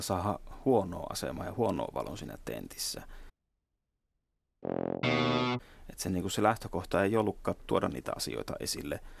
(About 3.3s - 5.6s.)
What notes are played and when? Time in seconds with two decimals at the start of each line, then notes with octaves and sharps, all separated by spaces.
4.63 F1
5.04 D#2 B2